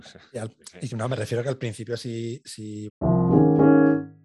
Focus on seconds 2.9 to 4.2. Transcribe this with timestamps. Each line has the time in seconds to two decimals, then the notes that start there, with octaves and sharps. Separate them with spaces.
3.01 C2 C3 F3 A#3
3.29 G#2 D#3 A#3 C#4 G#4
3.58 G#2 D#3 A#3 C#4 G#4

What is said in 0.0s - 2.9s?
sé, Y, al- no, me refiero que al principio si, si